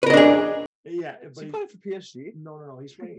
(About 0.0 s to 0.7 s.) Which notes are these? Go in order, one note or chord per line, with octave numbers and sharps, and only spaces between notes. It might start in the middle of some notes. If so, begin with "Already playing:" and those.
D4 G#4 A#4 B4 D#5